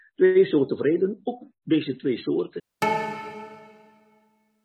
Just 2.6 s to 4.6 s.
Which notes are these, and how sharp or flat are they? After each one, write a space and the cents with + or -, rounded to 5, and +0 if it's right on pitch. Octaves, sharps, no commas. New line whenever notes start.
A3 -45 A4 +0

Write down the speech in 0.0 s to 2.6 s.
Twee soorten vrede, ook deze twee soorten.